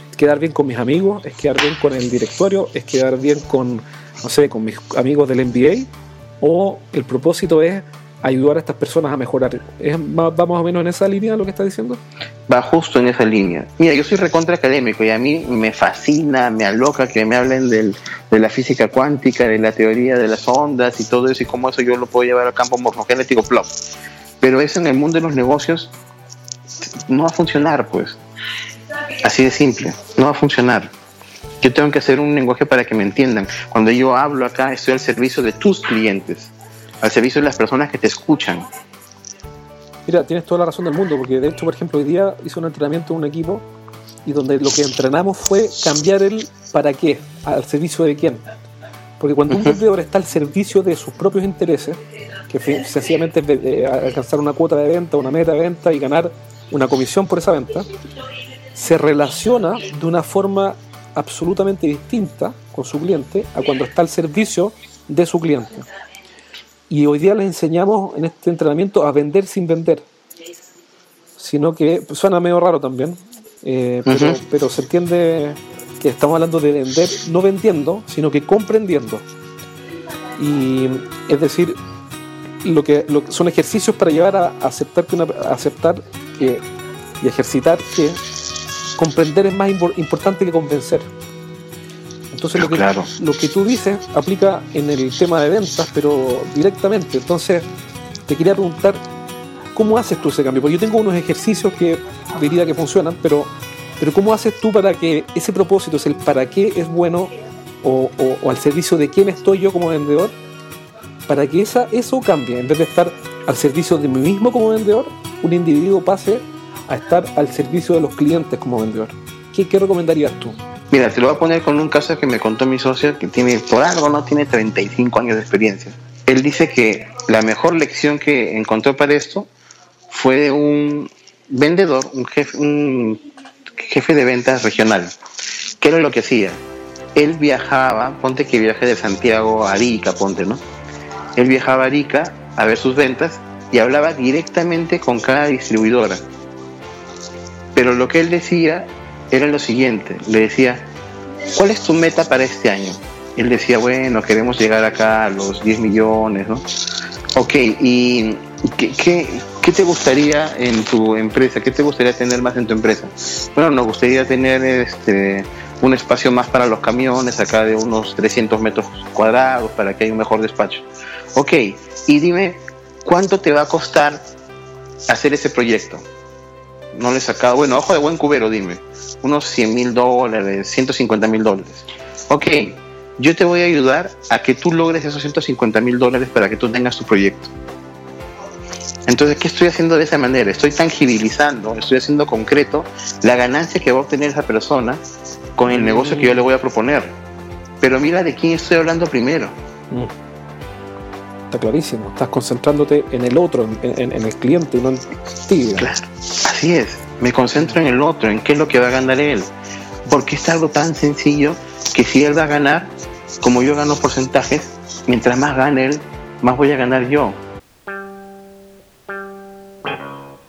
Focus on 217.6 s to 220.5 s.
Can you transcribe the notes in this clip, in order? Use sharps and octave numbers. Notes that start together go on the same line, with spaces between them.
G3
G3
G#1 C#3 A3 G5 G#5
C#2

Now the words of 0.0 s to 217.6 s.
quedar bien con mis amigos, es quedar bien con el directorio, es quedar bien con, no sé, con mis amigos del MBA o el propósito es ayudar a estas personas a mejorar. ¿Es más, ¿Va más o menos en esa línea lo que está diciendo? Va justo en esa línea. Mira, yo soy recontra académico y a mí me fascina, me aloca que me hablen del, de la física cuántica, de la teoría de las ondas y todo eso y cómo eso yo lo puedo llevar al campo morfogenético, plop. Pero eso en el mundo de los negocios no va a funcionar, pues. Así de simple, no va a funcionar. Yo tengo que hacer un lenguaje para que me entiendan. Cuando yo hablo acá, estoy al servicio de tus clientes, al servicio de las personas que te escuchan. Mira, tienes toda la razón del mundo, porque de hecho, por ejemplo, hoy día hice un entrenamiento en un equipo y donde lo que entrenamos fue cambiar el para qué, al servicio de quién. Porque cuando un vendedor está al servicio de sus propios intereses, que sencillamente es alcanzar una cuota de venta, una meta de venta y ganar una comisión por esa venta, se relaciona de una forma absolutamente distinta con su cliente a cuando está al servicio de su cliente. Y hoy día les enseñamos en este entrenamiento a vender sin vender. Sino que suena medio raro también, eh, pero, se entiende que estamos hablando de vender no vendiendo, sino que comprendiendo. Y es decir, lo que, son ejercicios para llevar a aceptar que una, aceptar que, y ejercitar que comprender es más importante que convencer. Entonces lo, que, lo que tú dices aplica en el tema de ventas, pero directamente. Entonces te quería preguntar, ¿cómo haces tú ese cambio? Porque yo tengo unos ejercicios que diría que funcionan, pero Pero ¿cómo haces tú para que ese propósito, es el para qué es bueno o, al servicio de quién estoy yo como vendedor, para que esa, eso cambie? En vez de estar al servicio de mí mismo como vendedor, un individuo pase a estar al servicio de los clientes como vendedor. ¿Qué, qué recomendarías tú? Mira, te lo voy a poner con un caso que me contó mi socio, que tiene, por algo no tiene 35 años de experiencia. Él dice que la mejor lección que encontró para esto fue un vendedor, un jefe, un jefe de ventas regional. ¿Qué era lo que hacía? Él viajaba, ponte que viaje de Santiago a Arica, ponte, ¿no? Él viajaba a Arica a ver sus ventas y hablaba directamente con cada distribuidora. Pero lo que él decía era lo siguiente, le decía, ¿cuál es tu meta para este año? Él decía, bueno, queremos llegar acá a los 10 millones, ¿no? Ok, ¿y qué, qué, ¿Qué te gustaría en tu empresa? ¿Qué te gustaría tener más en tu empresa? Bueno, nos gustaría tener este, un espacio más para los camiones, acá de unos 300 metros cuadrados, para que haya un mejor despacho. Ok, y dime, ¿cuánto te va a costar hacer ese proyecto? No le he sacado, bueno, ojo de buen cubero, dime, unos 100 mil dólares, 150 mil dólares. Ok, yo te voy a ayudar a que tú logres esos 150 mil dólares para que tú tengas tu proyecto. Entonces, ¿qué estoy haciendo de esa manera? Estoy tangibilizando, estoy haciendo concreto la ganancia que va a obtener esa persona con el negocio que yo le voy a proponer. Pero mira de quién estoy hablando primero. Mm. Está clarísimo, estás concentrándote en el otro, en, el cliente, no en ti. Claro, así es, me concentro en el otro, en qué es lo que va a ganar él. Porque es algo tan sencillo que si él va a ganar, como yo gano porcentajes, mientras más gane él, más voy a ganar yo.